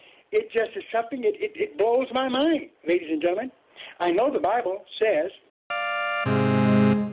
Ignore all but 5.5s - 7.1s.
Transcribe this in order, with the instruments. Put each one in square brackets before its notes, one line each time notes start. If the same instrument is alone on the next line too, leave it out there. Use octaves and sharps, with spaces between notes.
[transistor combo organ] D5 F5
[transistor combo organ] G#2 C3 [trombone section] G#3